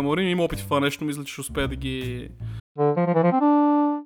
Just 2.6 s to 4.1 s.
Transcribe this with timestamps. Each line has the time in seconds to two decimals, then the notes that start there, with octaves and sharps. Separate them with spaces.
2.78 D3
2.96 F3
3.06 F3
3.14 E3
3.23 F3
3.32 C4
3.41 D4